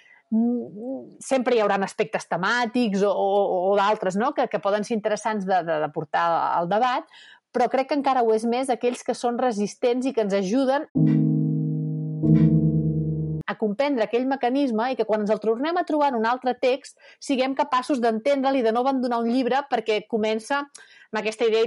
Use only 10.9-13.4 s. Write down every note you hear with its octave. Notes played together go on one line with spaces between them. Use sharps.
D#3 A3 C4
E2 D#3 A3